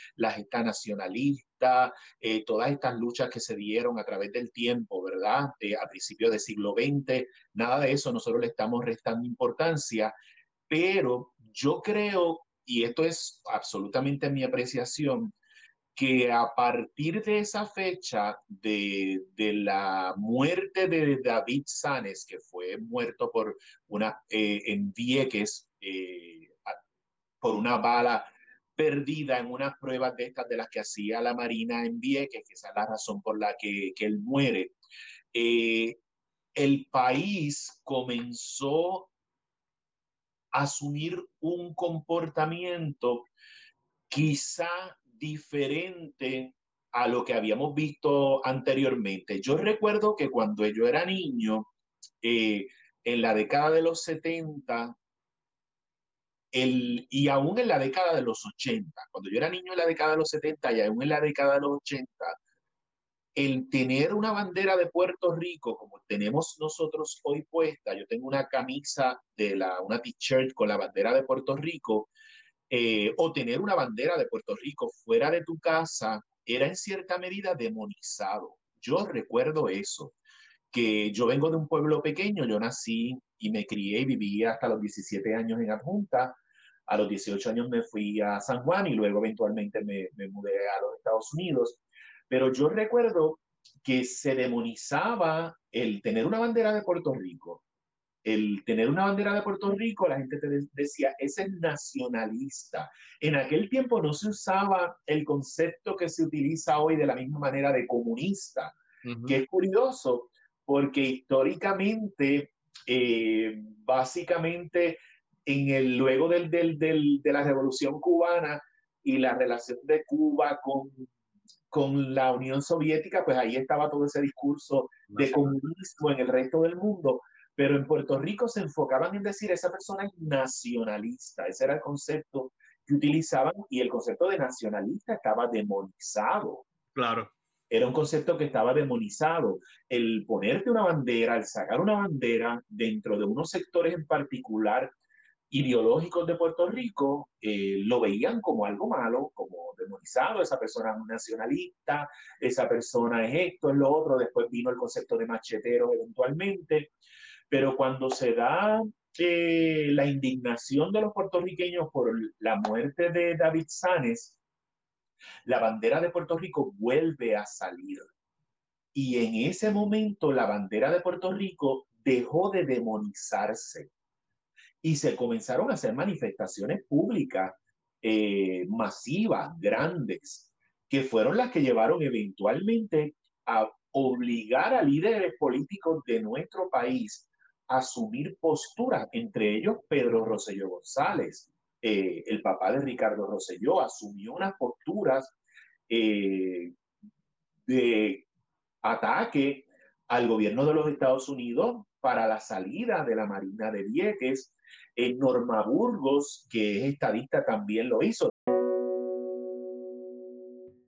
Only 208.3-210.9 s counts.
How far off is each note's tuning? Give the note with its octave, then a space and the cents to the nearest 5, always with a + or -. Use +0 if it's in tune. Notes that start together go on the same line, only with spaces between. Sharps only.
B3 +0 F#4 +0 C#5 +0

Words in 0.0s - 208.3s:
la gesta nacionalista, eh, todas estas luchas que se dieron a través del tiempo, ¿verdad? Eh, a principios del siglo XX, nada de eso nosotros le estamos restando importancia, pero yo creo, y esto es absolutamente mi apreciación, que a partir de esa fecha de, la muerte de David Sanes, que fue muerto por una, eh, en Vieques eh, por una bala perdida en unas pruebas de estas de las que hacía la Marina en Vieques, que esa es la razón por la que, él muere, eh, el país comenzó a asumir un comportamiento quizá diferente a lo que habíamos visto anteriormente. Yo recuerdo que cuando yo era niño, eh, en la década de los 70, el, y aún en la década de los 80, cuando yo era niño en la década de los 70 y aún en la década de los 80, el tener una bandera de Puerto Rico como tenemos nosotros hoy puesta, yo tengo una camisa de la, una t-shirt con la bandera de Puerto Rico, eh, o tener una bandera de Puerto Rico fuera de tu casa era en cierta medida demonizado. Yo recuerdo eso, que yo vengo de un pueblo pequeño, yo nací y me crié y viví hasta los 17 años en Adjunta. A los 18 años me fui a San Juan y luego eventualmente me, me mudé a los Estados Unidos. Pero yo recuerdo que se demonizaba el tener una bandera de Puerto Rico el tener una bandera de Puerto Rico, la gente te decía, ese es nacionalista. En aquel tiempo no se usaba el concepto que se utiliza hoy de la misma manera de comunista, que es curioso porque históricamente, eh, básicamente, en el, luego del, de la revolución cubana y la relación de Cuba con, con la Unión Soviética, pues ahí estaba todo ese discurso de comunismo en el resto del mundo pero en Puerto Rico se enfocaban en decir esa persona es nacionalista, ese era el concepto que utilizaban y el concepto de nacionalista estaba demonizado. Claro. Era un concepto que estaba demonizado. El ponerte una bandera, el sacar una bandera dentro de unos sectores en particular ideológicos de Puerto Rico, eh, lo veían como algo malo, como demonizado, esa persona es un nacionalista, esa persona es esto, es lo otro, después vino el concepto de machetero eventualmente, pero cuando se da eh, la indignación de los puertorriqueños por la muerte de David Sanes, la bandera de Puerto Rico vuelve a salir. Y en ese momento la bandera de Puerto Rico dejó de demonizarse y se comenzaron a hacer manifestaciones públicas eh, masivas, grandes, que fueron las que llevaron eventualmente a obligar a líderes políticos de nuestro país asumir posturas, entre ellos Pedro Rosselló González, eh, el papá de Ricardo Rosselló, asumió unas posturas eh, de ataque al gobierno de los Estados Unidos para la salida de la Marina de Vieques. En Norma Burgos, que es estadista, también lo hizo.